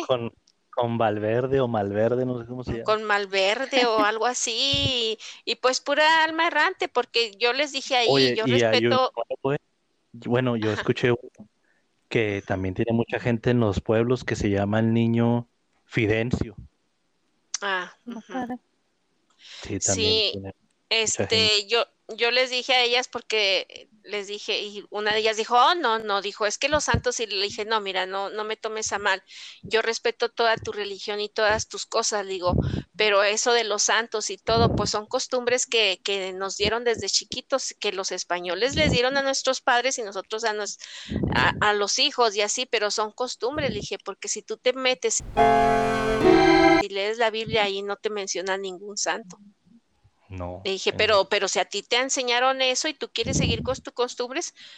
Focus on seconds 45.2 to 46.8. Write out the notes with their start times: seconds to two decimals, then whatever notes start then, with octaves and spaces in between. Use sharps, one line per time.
45.37 C3 A3 A4 F5 G#5
46.21 D#3 E4 F#4 G5 C7